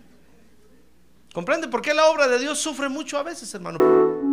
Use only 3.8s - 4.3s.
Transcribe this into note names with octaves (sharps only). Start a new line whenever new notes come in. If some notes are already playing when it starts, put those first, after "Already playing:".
Already playing: E3 B3 D4 F#4 A4
C#4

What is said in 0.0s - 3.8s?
¿Comprende por qué la obra de Dios sufre mucho a veces, hermano?